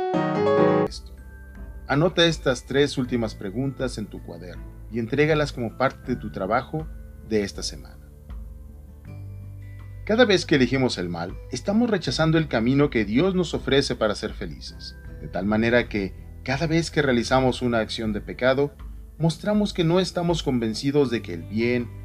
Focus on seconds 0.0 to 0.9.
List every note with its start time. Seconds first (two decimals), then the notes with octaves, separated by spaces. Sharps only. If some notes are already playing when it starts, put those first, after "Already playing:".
Already playing: F#4
0.13 D#3 F#3 D#4
0.35 G#2 G#4
0.46 C#5
0.57 D#3 F#3 B4
0.68 G#4